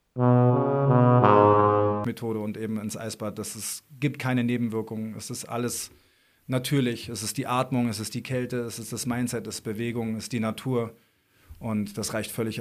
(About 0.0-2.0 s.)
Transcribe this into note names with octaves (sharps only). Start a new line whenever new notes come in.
B2
C#3
B2
G#2
G#2